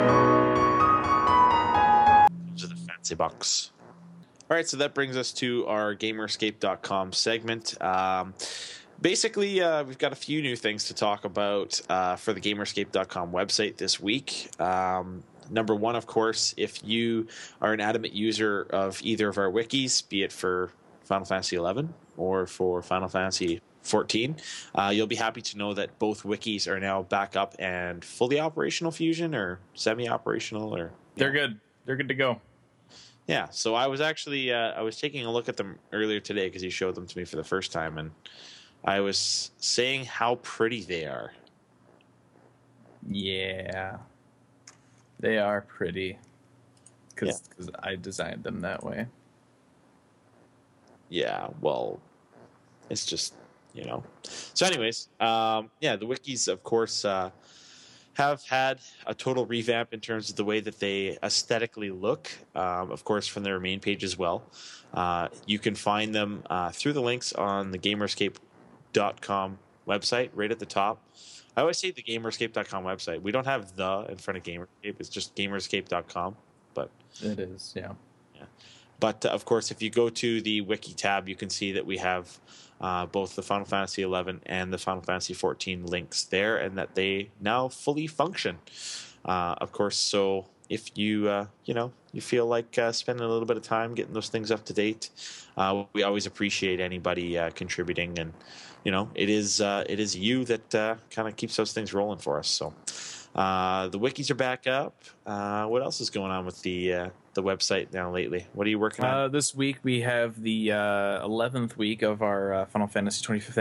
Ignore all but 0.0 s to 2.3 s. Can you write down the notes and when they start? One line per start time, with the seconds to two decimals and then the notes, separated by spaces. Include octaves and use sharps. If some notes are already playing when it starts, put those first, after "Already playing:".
Already playing: B1 B2 G#3 B3 D#4 D#5
0.09 C#6
0.56 C#6
0.80 D#6
1.04 C#6
1.27 B5
1.51 A#5
1.74 G#5
2.06 G#5